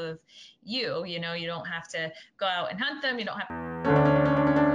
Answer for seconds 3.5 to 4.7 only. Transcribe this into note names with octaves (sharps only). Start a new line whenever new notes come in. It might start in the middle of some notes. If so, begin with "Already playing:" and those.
Already playing: E2
D2 D3 A3 C#4
D4
C#4
D4
C#4
D4
C#4
D4